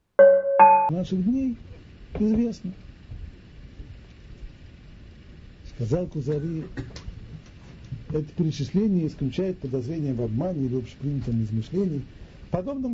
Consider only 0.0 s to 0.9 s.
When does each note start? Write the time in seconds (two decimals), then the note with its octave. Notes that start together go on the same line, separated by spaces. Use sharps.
0.19 C#5
0.59 A5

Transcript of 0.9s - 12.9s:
наших дней, известна. Сказал Кузари, это перечисление исключает подозрение в обмане или общепринятом измышлении. В подобном